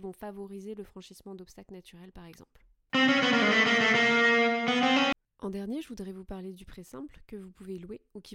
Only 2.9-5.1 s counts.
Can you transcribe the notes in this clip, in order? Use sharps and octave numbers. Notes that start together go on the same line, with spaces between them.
C4
C#4
B3
A#3
G#3
A3
A#3
A3
A#3
B3
C4
C#4